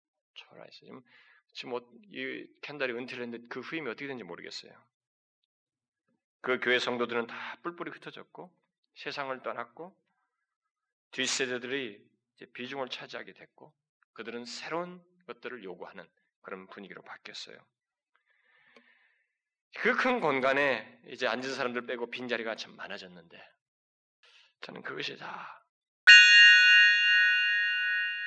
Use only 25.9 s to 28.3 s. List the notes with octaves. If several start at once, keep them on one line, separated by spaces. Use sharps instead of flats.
F#6 G#6 A#6 D#7 F7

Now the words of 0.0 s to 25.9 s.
초라해 있어요. 지금, 지금 뭐, 이 캔달이 은퇴를 했는데 그 후임이 어떻게 되는지 모르겠어요. 그 교회 성도들은 다 뿔뿔이 흩어졌고 세상을 떠났고 뒷세대들이 비중을 차지하게 됐고 그들은 새로운 것들을 요구하는 그런 분위기로 바뀌었어요. 그큰 공간에 이제 앉은 사람들 빼고 빈자리가 참 많아졌는데 저는 그것이 다